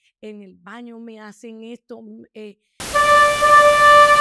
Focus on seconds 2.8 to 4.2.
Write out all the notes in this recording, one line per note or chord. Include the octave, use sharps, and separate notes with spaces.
D5
D5